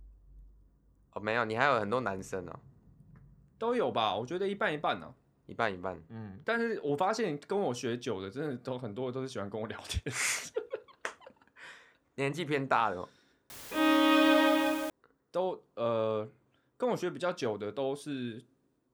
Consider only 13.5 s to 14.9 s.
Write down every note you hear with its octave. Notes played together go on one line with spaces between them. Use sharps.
C#4 D#4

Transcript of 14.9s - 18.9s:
都呃，跟我学比较久的都是。